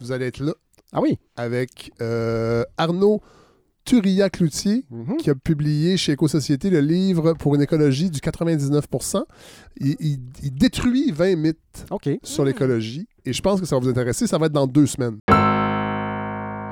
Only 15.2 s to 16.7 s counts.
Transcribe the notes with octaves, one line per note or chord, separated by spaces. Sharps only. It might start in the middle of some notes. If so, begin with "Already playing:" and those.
G#1 E6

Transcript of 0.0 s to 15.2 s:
Vous allez être là Ah oui. avec euh, Arnaud Turia-Cloutier. Mhm. qui a publié chez Éco-Société le livre pour une écologie du 99%. Il, il- il détruit 20 mythes sur l'écologie et je pense que ça va vous intéresser. Ça va être dans deux semaines.